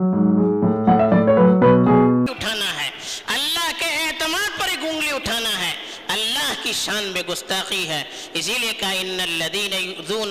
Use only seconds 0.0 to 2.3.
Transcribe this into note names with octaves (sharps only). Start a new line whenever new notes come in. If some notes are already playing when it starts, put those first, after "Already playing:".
Already playing: F#3
G#2
G#3
A2
A2 F#5
E5
A2 D5
C#5
F#3 B4
B2 B4
B2 G#4